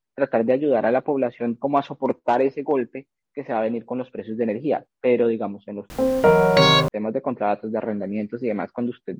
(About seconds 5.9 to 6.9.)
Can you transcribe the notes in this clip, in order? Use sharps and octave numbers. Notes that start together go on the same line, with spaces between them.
C4
E3 F#3 A#4 D#5
C3 D#3 C#5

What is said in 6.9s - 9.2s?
temas de contratos, de arrendamientos y demás, cuando usted